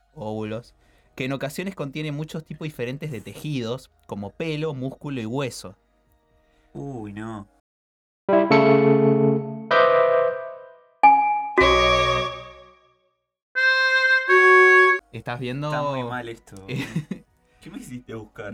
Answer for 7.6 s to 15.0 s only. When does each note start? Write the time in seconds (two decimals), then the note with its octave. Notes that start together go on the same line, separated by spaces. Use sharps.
8.29 G3 E4
8.50 C#3 A3 A4 C#7
9.71 B4 C5 D#5 E5 D6 G6
11.03 G#5
11.58 B1 F#4 C#5 D#5 D6
13.57 C5
14.29 F#4 C#5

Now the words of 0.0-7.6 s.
óvulos, que en ocasiones contiene muchos tipos diferentes de tejidos, como pelo, músculo y hueso. Uy, no.